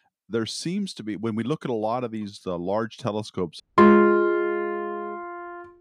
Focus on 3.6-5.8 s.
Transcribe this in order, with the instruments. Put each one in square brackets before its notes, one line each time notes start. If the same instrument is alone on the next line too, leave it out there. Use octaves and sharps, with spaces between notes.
[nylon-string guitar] G#3 [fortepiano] F4